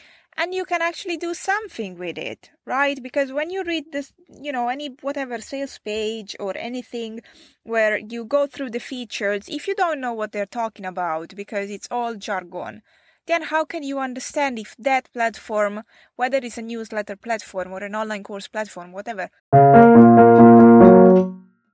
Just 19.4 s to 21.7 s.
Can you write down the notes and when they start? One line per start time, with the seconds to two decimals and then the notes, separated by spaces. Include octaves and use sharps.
19.53 C#3
19.74 A#3
19.95 A#2
20.17 A#3
20.38 A#2
20.59 A#3
20.80 F#3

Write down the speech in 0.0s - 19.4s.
and you can actually do something with it, right? Because when you read this, you know, any whatever sales page or anything where you go through the features, if you don't know what they're talking about because it's all jargon, then how can you understand if that platform, whether it's a newsletter platform or an online course platform, whatever,